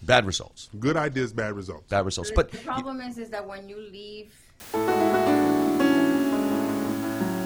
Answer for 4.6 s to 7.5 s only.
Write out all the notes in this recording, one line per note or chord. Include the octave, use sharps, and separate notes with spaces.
A2 A4
G#3 F#4
E4
A2
F#4
A2 D4
E3
A2
E3 C#4
E3
E3
G#3
A2
G#3
A2
A2
F#3